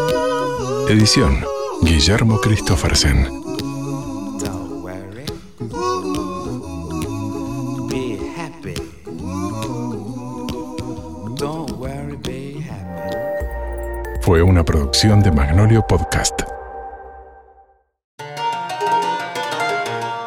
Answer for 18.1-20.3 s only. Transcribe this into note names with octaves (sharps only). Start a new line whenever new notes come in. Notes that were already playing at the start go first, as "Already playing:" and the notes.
D3
D4 A#4
F3
D#4 F#4
G#4
F3
A#4
D4 B4
F3
D4 B4
D5
D#3 D#5
F5
G#3
A#2
A#3